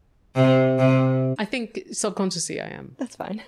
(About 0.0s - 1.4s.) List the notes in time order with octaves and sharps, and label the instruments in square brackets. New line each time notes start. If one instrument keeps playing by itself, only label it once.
[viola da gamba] C3
C3